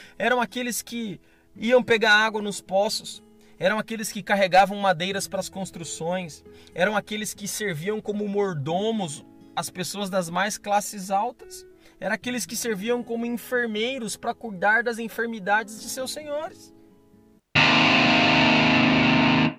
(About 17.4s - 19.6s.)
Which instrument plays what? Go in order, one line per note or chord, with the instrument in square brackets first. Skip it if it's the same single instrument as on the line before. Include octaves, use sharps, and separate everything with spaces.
[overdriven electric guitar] D#2 C3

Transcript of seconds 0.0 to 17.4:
Eram aqueles que iam pegar água nos poços. Eram aqueles que carregavam madeiras para as construções. Eram aqueles que serviam como mordomos as pessoas das mais classes altas. Eram aqueles que serviam como enfermeiros para cuidar das enfermidades de seus senhores.